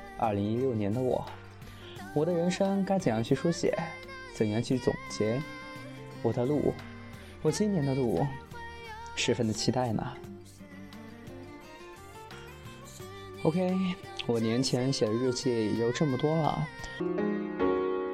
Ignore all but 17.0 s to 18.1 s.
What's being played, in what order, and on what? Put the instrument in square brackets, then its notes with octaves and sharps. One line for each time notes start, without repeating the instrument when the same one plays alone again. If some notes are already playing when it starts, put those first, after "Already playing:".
Already playing: [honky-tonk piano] F3 [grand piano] D#4 F#4
[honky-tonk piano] G#3
[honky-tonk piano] C#4 [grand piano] F#4 A#4